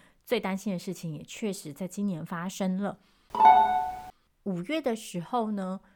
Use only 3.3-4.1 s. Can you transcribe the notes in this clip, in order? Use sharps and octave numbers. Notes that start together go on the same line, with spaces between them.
B5
A5
F#5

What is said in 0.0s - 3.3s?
最担心的事情，也确实在今年发生了。